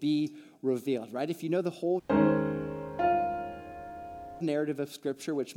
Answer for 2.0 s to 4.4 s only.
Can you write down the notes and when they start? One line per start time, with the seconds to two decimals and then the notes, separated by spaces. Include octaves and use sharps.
2.09 D#3 G#3 C#4 C5
2.99 F4